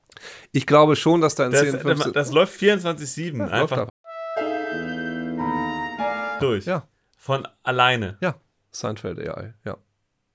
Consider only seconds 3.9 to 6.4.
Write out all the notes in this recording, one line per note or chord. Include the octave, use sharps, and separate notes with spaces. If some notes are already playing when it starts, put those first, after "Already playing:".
E5
D#4 G#4 A4 E5 F5 G6
E2
D#2 A#5 B5
A3 D5 F5 G#5